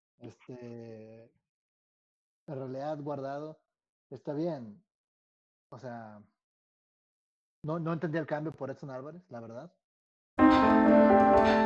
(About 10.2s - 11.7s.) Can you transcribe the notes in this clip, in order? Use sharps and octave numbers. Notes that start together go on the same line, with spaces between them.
C4 D#4
A3
A3 D4
G4
A3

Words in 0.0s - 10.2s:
Este, en realidad guardado está bien. O sea, no, no entendí el cambio por Edson Álvarez, la verdad.